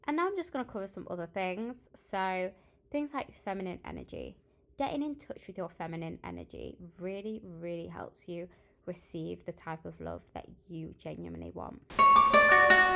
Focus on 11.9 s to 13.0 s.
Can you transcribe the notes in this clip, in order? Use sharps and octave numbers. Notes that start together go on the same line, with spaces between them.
C#5
D6
D5
F#4
F#4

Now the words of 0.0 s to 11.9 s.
And now I'm just going to cover some other things. So, things like feminine energy. Getting in touch with your feminine energy really, really helps you receive the type of love that you genuinely want.